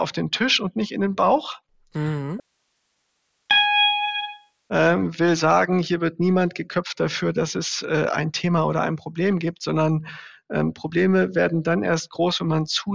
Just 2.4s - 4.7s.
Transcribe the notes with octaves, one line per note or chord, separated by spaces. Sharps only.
G#5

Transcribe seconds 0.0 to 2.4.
auf den Tisch und nicht in den Bauch. Mhm.